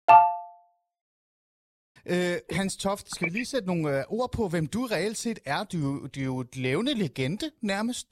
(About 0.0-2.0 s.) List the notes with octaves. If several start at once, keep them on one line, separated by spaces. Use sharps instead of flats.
F5 A5 D6